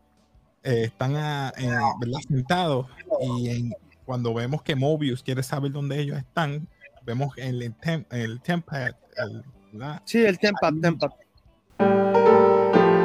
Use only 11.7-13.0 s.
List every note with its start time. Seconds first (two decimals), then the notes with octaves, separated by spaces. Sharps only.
11.79 A2 G3
12.14 A#4
12.26 A2 G3 A4
12.73 A2 F3 A3 G4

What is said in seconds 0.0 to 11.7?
eh, están a, sentados y cuando vemos que Mobius quiere saber dónde ellos están, vemos en el, tem, el Tempad. El, sí, el Tempad, Tempad